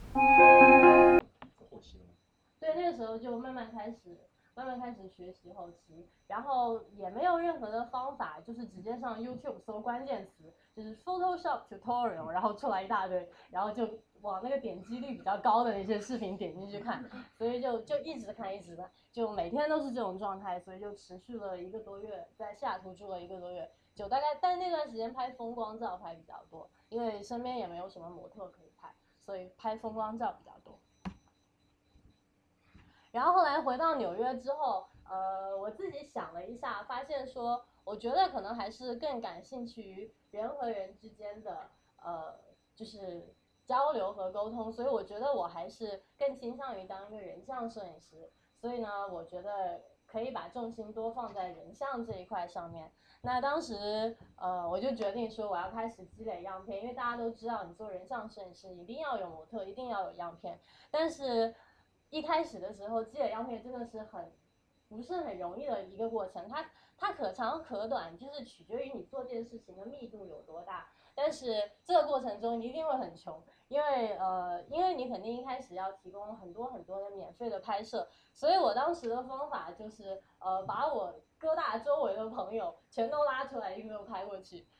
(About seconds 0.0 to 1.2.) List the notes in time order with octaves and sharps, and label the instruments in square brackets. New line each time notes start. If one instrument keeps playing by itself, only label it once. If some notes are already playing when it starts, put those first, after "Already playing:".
[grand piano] C4 [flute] G#5
[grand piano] F4 C5 D#5
C4
F4 C5 D#5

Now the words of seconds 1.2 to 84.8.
做后期了吗？对，那个时候就慢慢开始。慢慢开始学习后期，然后也没有任何的方法，就是直接上 YouTube 搜关键词，就是 Photoshop tutorial，然后出来一大堆，然后就 往那个点击率比较高的那些视频点进去看，所以就就一直看一直看，就每天都是这种状态，所以就持续了一个多月，在西雅图住了一个多月，就大概，但那段时间拍风光照拍比较多，因为身边也没有什么模特可以，所以拍风光照比较多。然后后来回到纽约之后，呃，我自己想了一下，发现说，我觉得可能还是更感兴趣于人和人之间的，呃，就是交流和沟通，所以我觉得我还是更倾向于当一个人像摄影师。所以呢，我觉得可以把重心多放在人像这一块上面。那当时，呃，我就决定说，我要开始积累样片，因为大家都知道，你做人像摄影师一定要有模特，一定要有样片，但是。一开始的时候积累样片真的是很不是很容易的一个过程，它它可长可短，就是取决于你做这件事情的密度有多大。但是这个过程中你一定会很穷，因为呃，因为你肯定一开始要提供很多很多的免费的拍摄，所以我当时的方法就是呃，把我哥大周围的朋友全都拉出来，一个个拍过去。